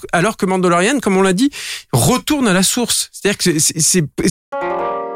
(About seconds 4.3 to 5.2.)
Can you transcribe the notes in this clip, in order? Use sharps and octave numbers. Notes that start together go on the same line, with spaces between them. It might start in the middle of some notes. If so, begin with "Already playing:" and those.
C#4
F3
G3
A#3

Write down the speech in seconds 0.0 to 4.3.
Alors, que Mandalorian, comme on l'a dit, retourne à la source. C'est-à-dire que c'est,